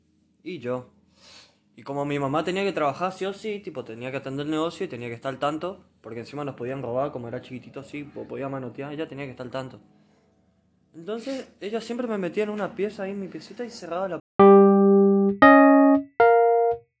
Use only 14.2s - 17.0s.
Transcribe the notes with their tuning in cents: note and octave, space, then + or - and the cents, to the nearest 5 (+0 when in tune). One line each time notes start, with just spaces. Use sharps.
G3 +20 G4 +10
C#4 +0 D#5 +0
A#4 +0 F5 +0